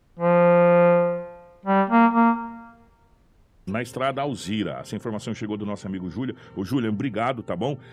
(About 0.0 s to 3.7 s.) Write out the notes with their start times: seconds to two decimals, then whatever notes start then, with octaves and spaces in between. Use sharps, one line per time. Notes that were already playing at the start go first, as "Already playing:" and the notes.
0.20 F3
1.65 G3
1.90 A#3
2.14 A#3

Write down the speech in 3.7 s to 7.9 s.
Na estrada Alzira. Essa informação chegou do nosso amigo Júlio. O Júlio, obrigado, tá bom?